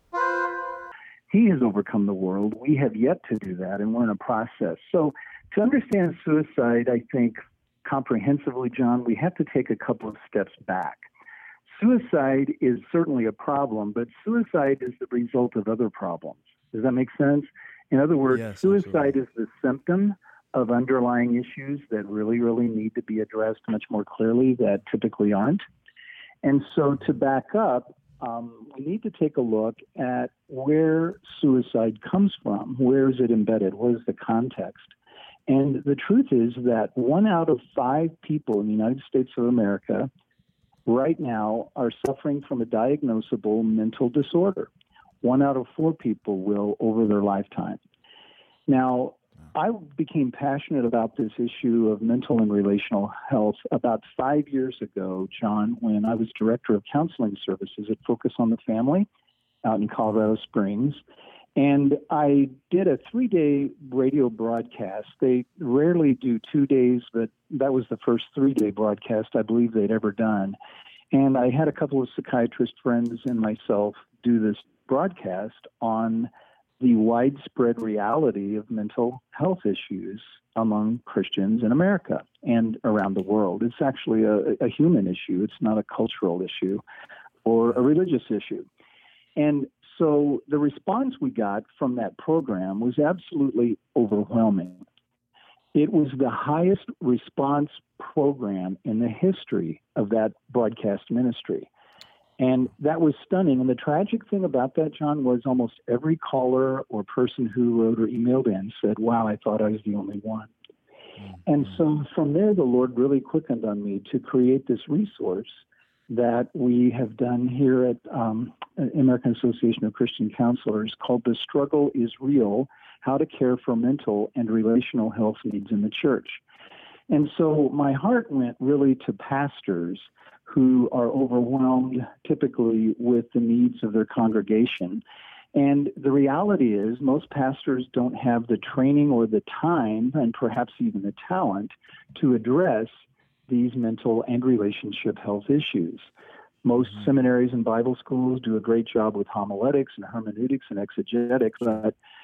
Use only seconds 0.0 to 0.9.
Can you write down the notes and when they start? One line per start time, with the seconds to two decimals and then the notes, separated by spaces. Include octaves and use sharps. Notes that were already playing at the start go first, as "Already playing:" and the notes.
0.13 F4
0.17 B4
0.20 C5